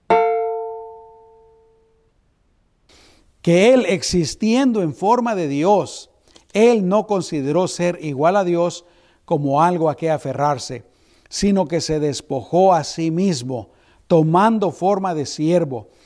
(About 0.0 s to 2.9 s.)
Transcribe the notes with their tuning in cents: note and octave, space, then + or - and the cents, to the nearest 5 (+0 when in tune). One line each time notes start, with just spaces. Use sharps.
A4 +30 F5 +0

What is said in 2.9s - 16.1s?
Que Él existiendo en forma de Dios, Él no consideró ser igual a Dios como algo a que aferrarse, sino que se despojó a sí mismo, tomando forma de siervo,